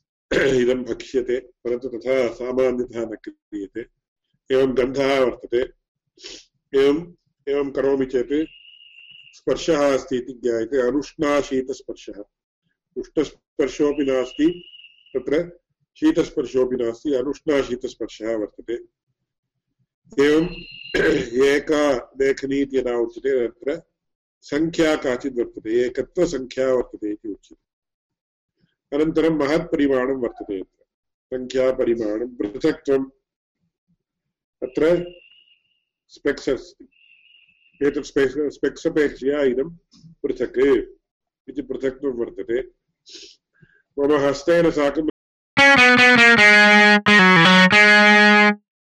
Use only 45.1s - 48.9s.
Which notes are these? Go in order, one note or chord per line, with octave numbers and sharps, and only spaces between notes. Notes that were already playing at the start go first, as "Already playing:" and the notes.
C#4
B3
B3
A#3
G#3
G#3
F#3
E3
F#3
G#3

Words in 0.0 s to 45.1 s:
इदं भक्ष्यते, परन्तु तथा सामान्यतः न क्रियते। एवं गन्धः वर्तते। एवं एवं करोमि चेत् स्पर्शः अस्ति इति ज्ञायते। अनुष्णाशीतस्पर्शः उष्णस्पर्शोऽपि नास्ति। तत्र शीतस्पर्शोऽपि नास्ति। अनुष्णाशीतस्पर्शः वर्तते। एवम् एका लेखनी इति यदा उच्यते, तत्र सङ्ख्या काचित् वर्तते। एकत्वसङ्ख्या वर्तते इति उच्यते। अनन्तरं महत्परिमाणं वर्तते अत्र सङ्ख्यापरिमाणं पृथक्त्वम्। अत्र स्पेक्स् अस्ति एतत् स्पेक्स् अपेक्षया इदं पृथक् इति पृथक्त्वं वर्तते मम हस्तेन साकम्